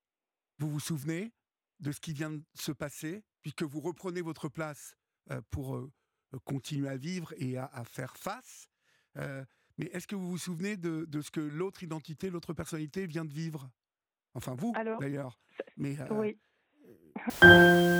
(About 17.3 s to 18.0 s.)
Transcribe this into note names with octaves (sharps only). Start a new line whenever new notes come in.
F3 G6